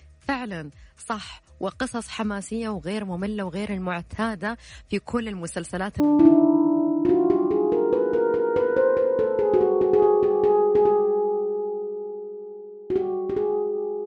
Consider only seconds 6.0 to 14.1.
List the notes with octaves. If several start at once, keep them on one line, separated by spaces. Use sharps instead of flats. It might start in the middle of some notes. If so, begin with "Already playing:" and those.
Already playing: D4
E4
D#4
F4
F#4
G4
G#4
A#4
B4
A#4
A#4
B4
C5
B4
A4
G#4
F#4
G4
F#4
G#4
G4
G4
G#4
G#4
G4
F#4
G4
G4
G#4